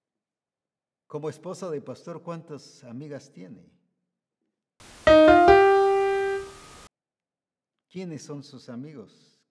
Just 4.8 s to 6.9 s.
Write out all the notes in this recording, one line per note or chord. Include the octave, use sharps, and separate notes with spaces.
D#4
F4
G4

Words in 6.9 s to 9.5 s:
¿Quiénes son sus amigos?